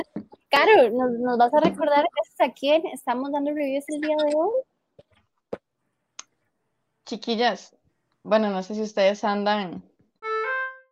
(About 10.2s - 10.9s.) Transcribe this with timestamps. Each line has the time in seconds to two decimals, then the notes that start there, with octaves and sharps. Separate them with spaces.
10.23 A4
10.44 C5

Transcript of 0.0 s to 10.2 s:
Caro, ¿nos, vas a recordar a quién estamos dando reviews el día de hoy? Chiquillas, bueno, no sé si ustedes andan